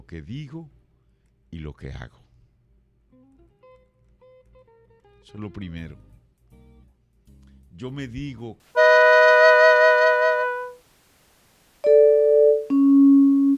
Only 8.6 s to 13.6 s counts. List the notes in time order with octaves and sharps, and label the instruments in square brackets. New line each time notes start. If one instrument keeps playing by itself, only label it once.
[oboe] B4 [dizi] D#5
[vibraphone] A4 D5
C#4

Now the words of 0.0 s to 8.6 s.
que digo y lo que hago. Eso es lo primero. Yo me digo